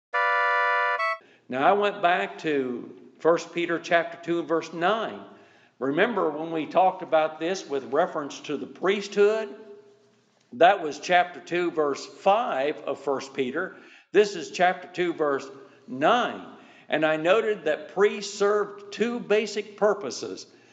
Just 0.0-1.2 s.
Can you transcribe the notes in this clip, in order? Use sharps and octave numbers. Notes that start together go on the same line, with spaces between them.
B4 D5 F5
E5 C#6